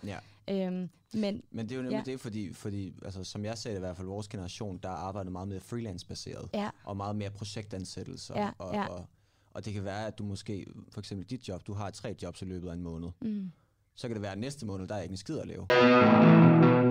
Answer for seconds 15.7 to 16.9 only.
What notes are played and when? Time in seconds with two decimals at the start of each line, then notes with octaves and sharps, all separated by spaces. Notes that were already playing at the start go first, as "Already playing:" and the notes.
Already playing: B4 D#5
15.80 B2
16.01 A2
16.22 E3
16.42 B2
16.62 B2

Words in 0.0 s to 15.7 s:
Ja. Øhm, men Men det er jo nemlig ja. det, fordi, fordi altså, som jeg ser det i hvert fald, vores generation, der arbejder meget mere freelance-baseret, Ja. og meget mere projektansættelser. Ja, og, ja. Og, og det kan være, at du måske, for eksempel dit job, du har tre jobs i løbet af en måned. Mm. Så kan det være, at næste måned, der er ikke en skid at lave.